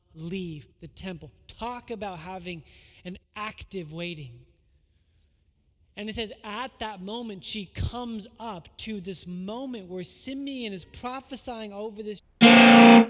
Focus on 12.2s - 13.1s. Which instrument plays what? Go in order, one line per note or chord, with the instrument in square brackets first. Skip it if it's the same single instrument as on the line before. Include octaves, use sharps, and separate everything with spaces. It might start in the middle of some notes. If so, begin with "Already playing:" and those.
[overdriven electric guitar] A#3 C4